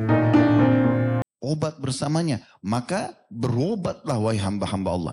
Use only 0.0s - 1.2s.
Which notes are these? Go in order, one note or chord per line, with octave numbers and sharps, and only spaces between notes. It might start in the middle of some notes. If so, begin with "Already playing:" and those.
Already playing: A2
A#2 D#4
A#2 D4
A#2 C4
A#2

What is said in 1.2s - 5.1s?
obat bersamanya. Maka berobatlah wahai hamba-hamba Allah.